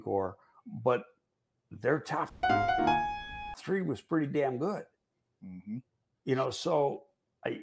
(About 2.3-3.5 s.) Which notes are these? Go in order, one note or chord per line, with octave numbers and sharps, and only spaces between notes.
F#5
G#2 F5
F#5
D#3 A#3 F4
G#5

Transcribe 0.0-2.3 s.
corps. But their top